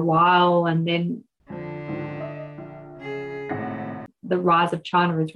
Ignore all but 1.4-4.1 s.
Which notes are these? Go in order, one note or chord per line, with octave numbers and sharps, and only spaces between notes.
F2 D3 F3
C#2 G#2 F3
D#5 E5
A#1
C#3 G#4
G#1 A2 C3 F#5 A#6